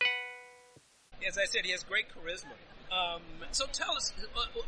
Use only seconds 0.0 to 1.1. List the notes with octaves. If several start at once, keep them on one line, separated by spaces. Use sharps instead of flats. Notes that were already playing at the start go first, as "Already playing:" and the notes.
B4 F#5